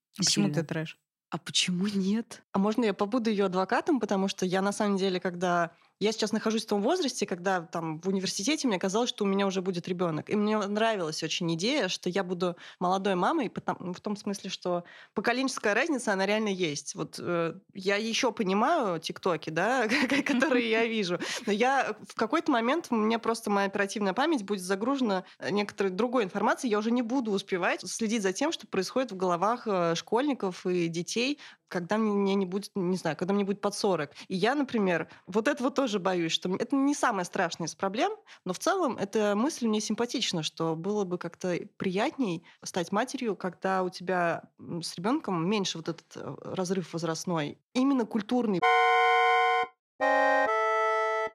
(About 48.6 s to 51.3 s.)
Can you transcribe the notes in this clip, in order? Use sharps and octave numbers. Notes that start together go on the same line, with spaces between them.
A#4 F#5 C6
C#4 C5 D#5 G5
A4 E5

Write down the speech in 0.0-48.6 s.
а почему ты трэш? А почему нет? А можно я побуду ее адвокатом, потому что я на самом деле, когда я сейчас нахожусь в том возрасте, когда там в университете мне казалось, что у меня уже будет ребенок. И мне нравилась очень идея, что я буду молодой мамой, потому, в том смысле, что поколенческая разница, она реально есть. Вот э, я еще понимаю тиктоки, да, которые я вижу, но я в какой-то момент, у меня просто моя оперативная память будет загружена некоторой другой информацией, я уже не буду успевать следить за тем, что происходит в головах э, школьников и детей, когда мне не будет, не знаю, когда мне будет под 40. И я, например, вот этого тоже боюсь, что это не самая страшная из проблем, но в целом эта мысль мне симпатична, что было бы как-то приятней стать матерью, когда у тебя с ребенком меньше вот этот э, разрыв возрастной, именно культурный.